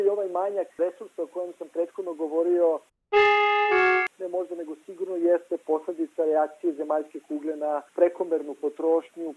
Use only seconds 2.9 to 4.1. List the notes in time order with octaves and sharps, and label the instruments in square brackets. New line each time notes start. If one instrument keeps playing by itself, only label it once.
[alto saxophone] G#4 [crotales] A6 C7 E7
[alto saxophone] F#4 [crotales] D6 F6 G#6 C#7 E7